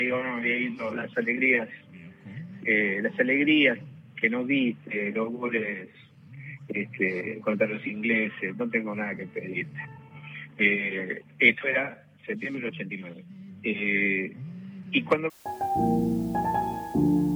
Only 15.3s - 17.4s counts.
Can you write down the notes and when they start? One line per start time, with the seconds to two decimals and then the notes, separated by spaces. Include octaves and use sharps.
15.46 G#5
15.61 G5
15.75 C2 A#2 F3 A#3
16.35 G#5
16.45 A5
16.54 G#5
16.94 D2 D3 F3